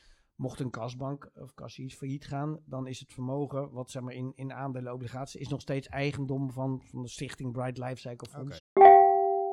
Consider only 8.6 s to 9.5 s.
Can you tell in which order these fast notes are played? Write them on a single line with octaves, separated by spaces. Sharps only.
G4 G5 F5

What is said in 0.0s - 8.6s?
Mocht een kasbank of kassies failliet gaan, dan is het vermogen, wat zeg maar in, in aandelen obligaties, is nog steeds eigendom van, van de stichting Bright Lifecycle Fonds.